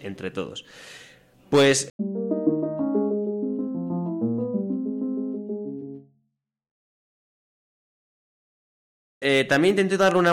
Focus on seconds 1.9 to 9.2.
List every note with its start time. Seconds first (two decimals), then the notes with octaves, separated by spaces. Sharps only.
1.99 G3
2.15 A#3
2.31 D#4
2.47 D#3
2.62 D#4
2.79 C#4
2.94 G#3
3.10 G#3
3.26 G#3
3.42 C4
3.58 C4
3.74 F3
3.90 F3
4.05 E4
4.21 A#2
4.38 B3
4.54 G3
4.70 C4
4.85 G#3
5.01 C4
5.17 G#3
5.34 G#3
5.49 G#3
5.65 C#3
5.81 C#3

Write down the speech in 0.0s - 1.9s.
entre todos. Pues